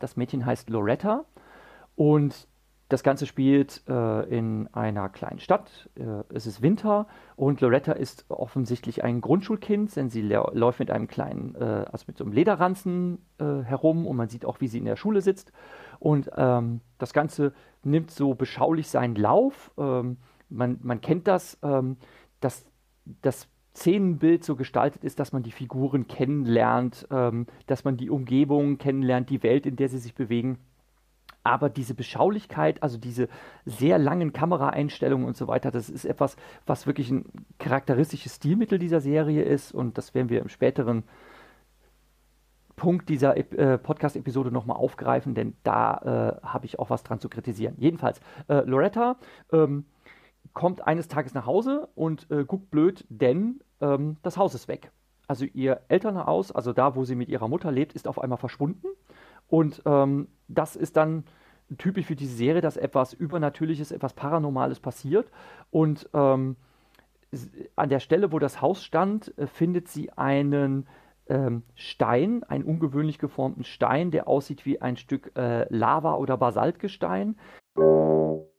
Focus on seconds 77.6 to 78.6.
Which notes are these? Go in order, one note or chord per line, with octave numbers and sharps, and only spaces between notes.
D#2 G4 C#5